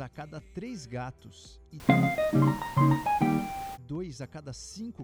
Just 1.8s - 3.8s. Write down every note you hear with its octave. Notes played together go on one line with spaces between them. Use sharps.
C#3 F3 G#3 C4 F5
F5
D#5
C#3 G3 A#3 D#4
C6
A#5
A#5
C#3 F3 A#3 D#4 C6
A#5
G#5
D#3 G3 A#3 D#4 G5